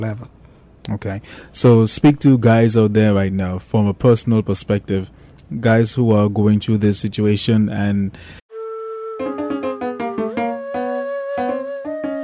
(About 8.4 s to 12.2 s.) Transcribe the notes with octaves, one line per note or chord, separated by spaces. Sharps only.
A4
C4
C#4 G#4
D4
C#4
C4
B3
A#3 G4
A3
A#3 C#5
B3
B3
C4
D4 D#5
C#4